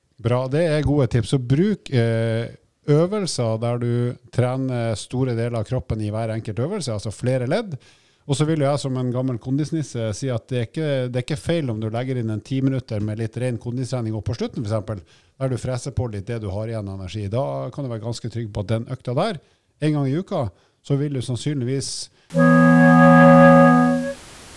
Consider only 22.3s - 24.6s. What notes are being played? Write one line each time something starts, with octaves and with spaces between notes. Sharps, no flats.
E3 B3 C#5